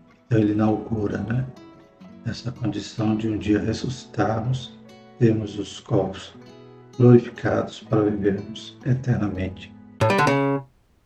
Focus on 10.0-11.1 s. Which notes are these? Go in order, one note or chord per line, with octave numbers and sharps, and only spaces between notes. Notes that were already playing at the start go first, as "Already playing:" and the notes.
A2
G3
D3
C#3